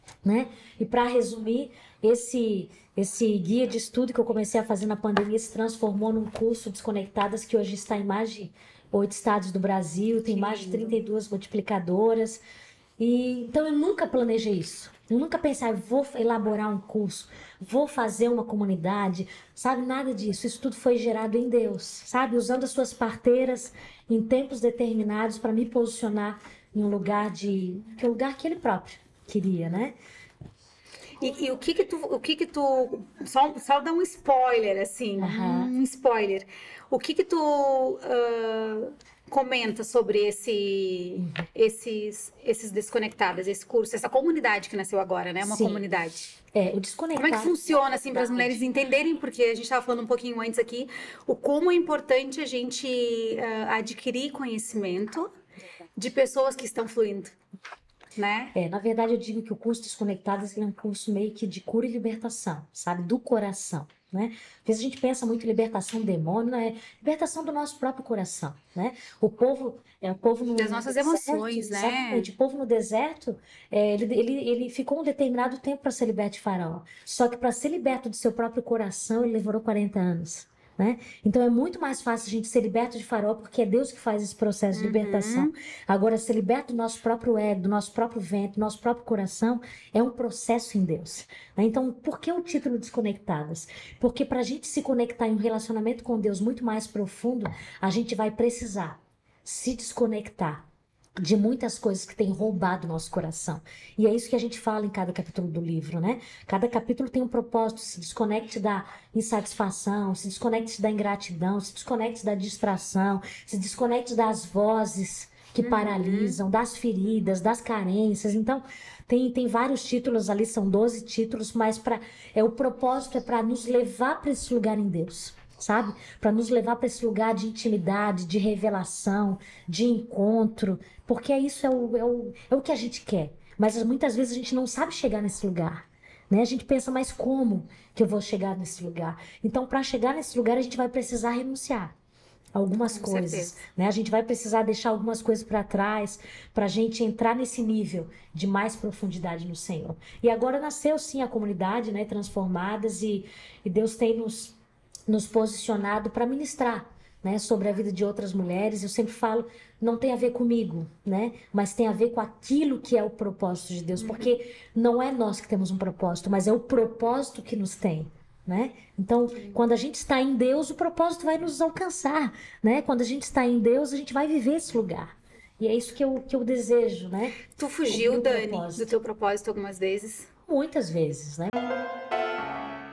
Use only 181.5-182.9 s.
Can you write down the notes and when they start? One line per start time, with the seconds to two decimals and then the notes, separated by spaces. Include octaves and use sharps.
181.53 B3 F5
181.70 C5
182.11 F4 A4 E5 F#5
182.38 C#2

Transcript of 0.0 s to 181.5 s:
né? E para resumir, esse esse guia de estudo que eu comecei a fazer na pandemia se transformou num curso Desconectadas que hoje está em mais de oito estados do Brasil, tem mais de lindo. 32 multiplicadoras. E então eu nunca planejei isso. Eu nunca pensei, ah, vou elaborar um curso, vou fazer uma comunidade, sabe? Nada disso. Isso tudo foi gerado em Deus, sabe? Usando as suas parteiras em tempos determinados para me posicionar em um lugar de. que é o lugar que ele próprio queria, né? E, e o que que tu, o que que tu, só, só dá um spoiler, assim, Aham. um spoiler. O que que tu ah, comenta sobre esse, esses, esses desconectadas, esse curso, essa comunidade que nasceu agora, né? Uma Sim. comunidade. É, o desconectado. Como é que funciona, assim, para as mulheres entenderem, porque a gente estava falando um pouquinho antes aqui, o como é importante a gente ah, adquirir conhecimento de pessoas que estão fluindo, né? É, na verdade, eu digo que o curso Desconectadas é um curso meio que de cura e libertação, sabe? Do coração, né? Às vezes a gente pensa muito em libertação do demônio, né? Libertação do nosso próprio coração, né? O povo, é o povo no Das nossas deserto, emoções, né? exatamente. O povo no deserto, é, ele, ele, ele ficou um determinado tempo para ser liberto de Faraó. Só que para ser liberto do seu próprio coração, ele levou 40 anos. Né? Então é muito mais fácil a gente ser liberto de Faraó, porque é Deus que faz esse processo de Uhum. libertação. Agora, ser liberto do nosso próprio ego, do nosso próprio ventre, do nosso próprio coração, é um processo em Deus. né? Então, por que o título Desconectadas? Porque para a gente se conectar em um relacionamento com Deus muito mais profundo, a gente vai precisar se desconectar de muitas coisas que têm roubado nosso coração. E é isso que a gente fala em cada capítulo do livro, né? Cada capítulo tem um propósito, se desconecte da insatisfação, se desconecte da ingratidão, se desconecte da distração, se desconecte das vozes que uhum. paralisam, das feridas, das carências. Então, tem, tem vários títulos ali, são 12 títulos, mas para é o propósito é para nos levar para esse lugar em Deus sabe? Para nos levar para esse lugar de intimidade, de revelação, de encontro, porque isso é o, é o, é o que a gente quer. Mas muitas vezes a gente não sabe chegar nesse lugar. Né? A gente pensa, mas como que eu vou chegar nesse lugar? Então, para chegar nesse lugar, a gente vai precisar renunciar algumas Com coisas, né? A gente vai precisar deixar algumas coisas para trás para a gente entrar nesse nível de mais profundidade no Senhor. E agora nasceu sim a comunidade, né? Transformadas e, e Deus tem nos nos posicionado para ministrar. Né, sobre a vida de outras mulheres, eu sempre falo, não tem a ver comigo, né, mas tem a ver com aquilo que é o propósito de Deus, porque não é nós que temos um propósito, mas é o propósito que nos tem, né? Então, quando a gente está em Deus, o propósito vai nos alcançar, né? Quando a gente está em Deus, a gente vai viver esse lugar. E é isso que eu, que eu desejo, né? Tu fugiu, Dani, propósito. do teu propósito algumas vezes? Muitas vezes, né?